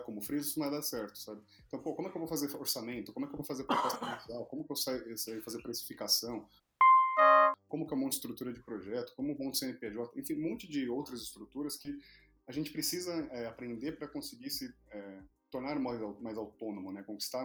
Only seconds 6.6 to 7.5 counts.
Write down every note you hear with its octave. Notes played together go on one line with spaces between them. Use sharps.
C6
C#4 D#5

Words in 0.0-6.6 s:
como freelancer, isso não vai dar certo, sabe? Então, pô, como é que eu vou fazer orçamento? Como é que eu vou fazer proposta comercial? Como que eu sei fazer precificação?